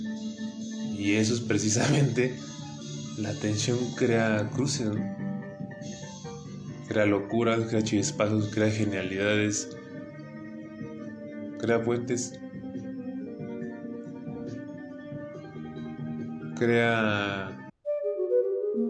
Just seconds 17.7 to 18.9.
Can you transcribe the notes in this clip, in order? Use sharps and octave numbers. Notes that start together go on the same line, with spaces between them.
D5
G#4
F#4
B4
G4
G#4
A#3